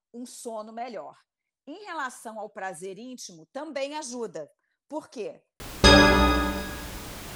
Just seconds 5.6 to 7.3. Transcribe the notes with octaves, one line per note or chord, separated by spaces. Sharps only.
B1 G3 D4 D#6 G#6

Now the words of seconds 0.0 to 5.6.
um sono melhor. Em relação ao prazer íntimo, também ajuda. Por quê?